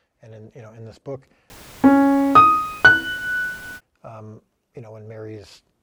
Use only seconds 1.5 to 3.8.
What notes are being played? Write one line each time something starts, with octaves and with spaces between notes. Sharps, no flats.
C#4
D#6
F#6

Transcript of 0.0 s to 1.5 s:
and in, you know, in this book,